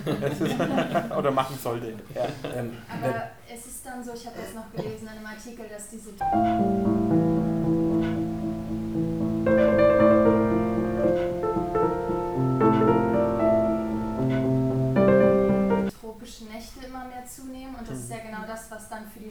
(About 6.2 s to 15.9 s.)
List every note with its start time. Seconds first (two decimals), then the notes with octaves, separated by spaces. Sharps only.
6.21 G5
6.32 A2 F5
6.59 G3
6.85 A2
7.11 E3
7.37 A2
7.64 E3
7.90 A2
8.16 A2
8.42 A2
8.68 A2
8.95 E3
9.20 A2
9.46 A2 C5
9.58 D5
9.68 A2 C5
9.78 D5
9.90 C5
9.99 A2 D5
10.11 C5
10.25 A2 A#4
10.51 F3
10.77 F3
10.97 D5
11.03 F3 C5
11.30 F3
11.43 A4
11.56 F3
11.75 A4
11.82 F3 A#4
12.09 F3
12.35 C3
12.61 A2 A4
12.81 A4
12.87 F3 A#4
13.13 F3 D5
13.39 A2 E5
13.66 A2
13.92 A2
14.18 C3
14.44 C3
14.70 C3
14.96 G3 D5
15.08 C5
15.20 G3 D5
15.49 G3
15.70 A#4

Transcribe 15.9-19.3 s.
tropischen Nächte immer mehr zunehmen und das ist ja genau das, was dann für die